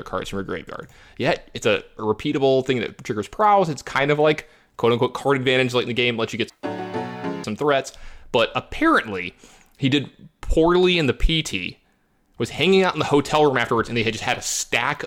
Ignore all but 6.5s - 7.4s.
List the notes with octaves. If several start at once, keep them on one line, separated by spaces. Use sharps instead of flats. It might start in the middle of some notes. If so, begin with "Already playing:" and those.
A2 F#3 D4
F#4
B2 F#3 A4
C#3 F3 G#3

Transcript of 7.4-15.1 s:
some threats. But apparently he did poorly in the PT, was hanging out in the hotel room afterwards, and they had just had a stack